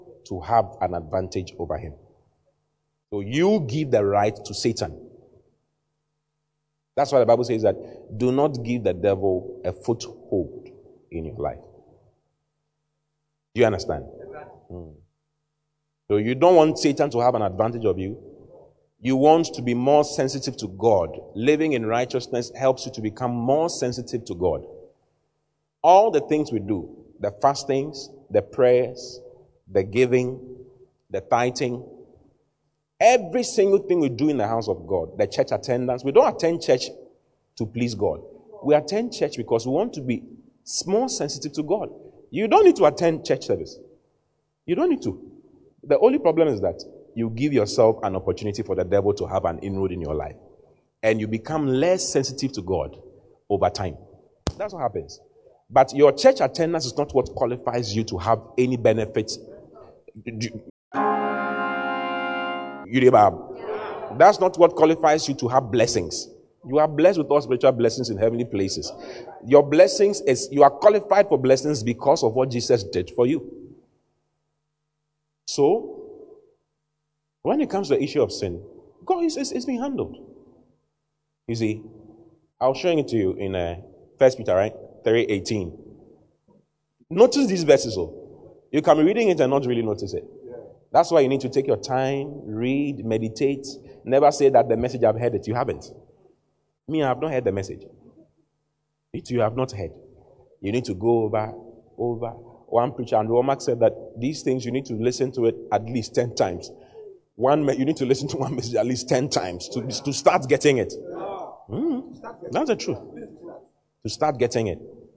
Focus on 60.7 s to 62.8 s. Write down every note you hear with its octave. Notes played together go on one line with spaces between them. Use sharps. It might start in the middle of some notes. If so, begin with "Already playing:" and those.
C#3 G3 G#3 C4 F4 F5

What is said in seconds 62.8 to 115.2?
That's not what qualifies you to have blessings. You are blessed with all spiritual blessings in heavenly places. Your blessings is you are qualified for blessings because of what Jesus did for you. So, when it comes to the issue of sin, God is, is, is being handled. You see, I was showing it to you in uh, First Peter, right? 3 18. Notice these verses. though. You can be reading it and not really notice it. That's why you need to take your time, read, meditate. Never say that the message I've heard it. You haven't. Me, I have not heard the message. It you have not heard. You need to go over, over. One preacher, Andrew Wommack said that these things you need to listen to it at least 10 times one, you need to listen to one message at least 10 times to, to start getting it. Mm, that's the truth. To start getting it.